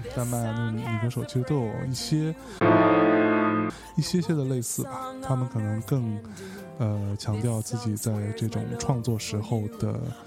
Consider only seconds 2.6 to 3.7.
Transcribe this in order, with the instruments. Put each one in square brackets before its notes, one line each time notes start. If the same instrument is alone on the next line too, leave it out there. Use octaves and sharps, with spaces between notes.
[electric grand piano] A2 F3 A3 D#4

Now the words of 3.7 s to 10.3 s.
一些些的类似吧。他们可能更呃强调自己在这种创作时候的